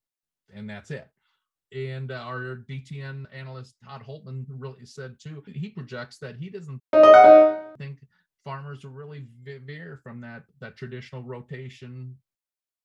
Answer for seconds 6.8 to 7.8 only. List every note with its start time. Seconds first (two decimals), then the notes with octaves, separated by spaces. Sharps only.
6.93 D#4
7.03 D#5
7.14 F#5
7.24 D#4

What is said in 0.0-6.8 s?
And that's it. And uh, our DTN analyst, Todd Hultman, really said too, he projects that he doesn't